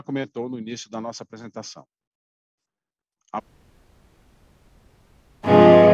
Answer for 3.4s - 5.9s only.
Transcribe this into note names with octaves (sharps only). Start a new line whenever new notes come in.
G2 C3 F3 G#3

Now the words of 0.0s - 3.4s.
comentou no início da nossa apresentação. A